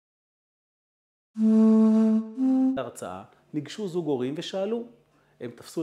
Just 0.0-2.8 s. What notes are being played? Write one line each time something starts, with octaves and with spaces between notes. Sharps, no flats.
A3
C4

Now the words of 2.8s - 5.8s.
ההרצאה, ניגשו זוג הורים ושאלו, הם תפסו